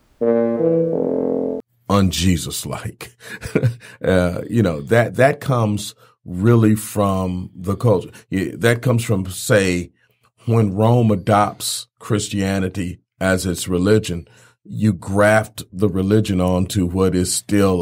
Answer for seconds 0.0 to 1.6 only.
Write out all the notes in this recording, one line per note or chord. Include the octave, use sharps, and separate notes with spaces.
A#2
E3
F1